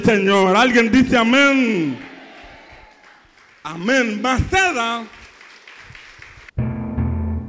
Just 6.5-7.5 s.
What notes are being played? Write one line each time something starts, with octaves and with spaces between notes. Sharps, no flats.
E2 B2 A3
E2 B2 A3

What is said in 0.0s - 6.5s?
Señor. Alguien dice amén. Amén. Maceda.